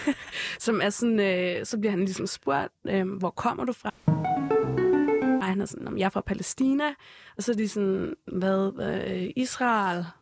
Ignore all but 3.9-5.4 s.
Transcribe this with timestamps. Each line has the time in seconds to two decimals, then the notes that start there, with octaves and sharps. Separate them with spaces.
4.08 D#3
4.24 F#5
4.37 C#4
4.51 A4
4.63 C2
4.77 F#4
4.93 D4
5.08 A4
5.22 C4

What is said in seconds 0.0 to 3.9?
som er sådan, øh, så bliver han ligesom spurgt, øh, hvor kommer du fra?